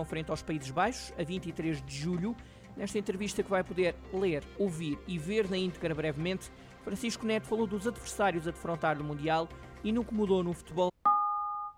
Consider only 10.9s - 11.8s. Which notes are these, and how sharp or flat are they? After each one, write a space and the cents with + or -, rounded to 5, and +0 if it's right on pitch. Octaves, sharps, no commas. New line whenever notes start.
G#5 +0 D#6 -35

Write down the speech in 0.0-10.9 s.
frente aos Países Baixos, a 23 de julho. Nesta entrevista que vai poder ler, ouvir e ver na íntegra brevemente, Francisco Neto falou dos adversários a defrontar no Mundial e no que mudou no futebol